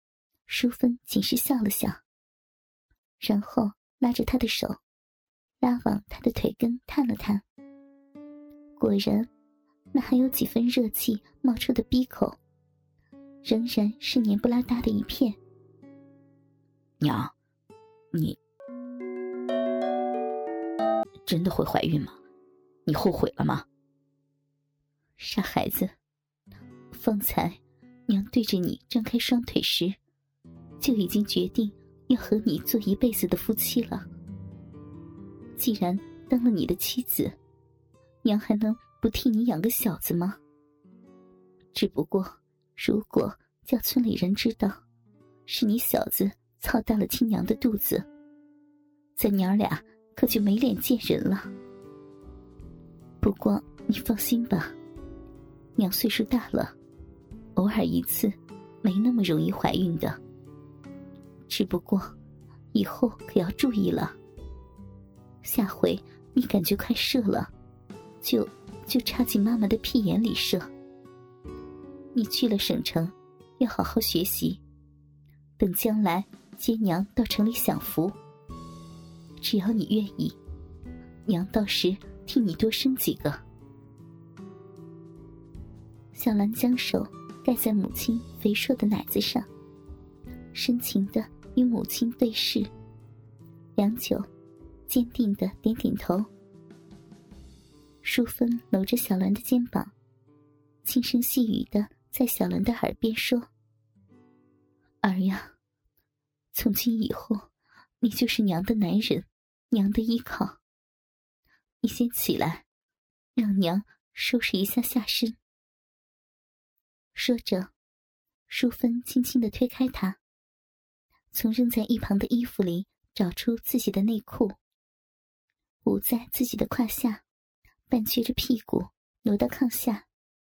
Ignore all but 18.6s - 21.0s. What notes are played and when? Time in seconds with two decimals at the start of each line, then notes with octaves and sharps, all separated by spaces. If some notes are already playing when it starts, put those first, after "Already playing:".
Already playing: C#5
18.68 B3
18.85 B3
19.00 F#4
19.16 F#4
19.33 B3
19.49 B3 C#5 E5
19.66 F#4
19.82 B3 D5 F#5
19.98 F#4
20.14 A4
20.30 A4
20.47 E4
20.63 E4
20.79 A3 E5 G5